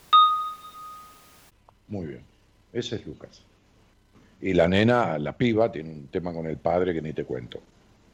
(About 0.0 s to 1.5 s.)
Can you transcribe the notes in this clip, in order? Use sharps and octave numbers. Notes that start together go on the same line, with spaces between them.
D#6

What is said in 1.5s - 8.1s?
Muy bien. Ese es Lucas. Y la nena, la piba, tiene un tema con el padre que ni te cuento.